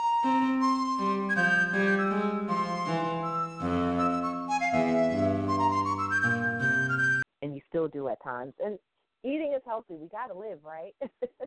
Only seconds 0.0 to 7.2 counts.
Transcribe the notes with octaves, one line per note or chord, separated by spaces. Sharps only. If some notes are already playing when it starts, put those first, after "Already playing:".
Already playing: A#5
C4
C6
G3
G#6
F3 G6
G3 G#6
G6
E6
G#3
F3 C6
E3
E6
F2
E6
E6
C#6
G#5
F5
E2 E5
G2
C6
A#5
C6
C#6
E6
G6
A#2 G6
C3 G6
F6
G6